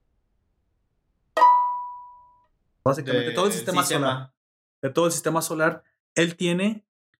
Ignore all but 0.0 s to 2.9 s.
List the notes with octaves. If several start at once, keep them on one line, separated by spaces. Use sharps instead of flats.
D#5 A#5 B5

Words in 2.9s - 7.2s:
básicamente De- todo el sistema solar. de todo el sistema solar, él tiene